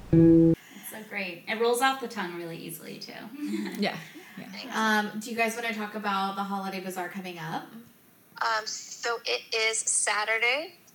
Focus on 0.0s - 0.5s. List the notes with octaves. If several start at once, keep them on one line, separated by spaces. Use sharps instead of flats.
E3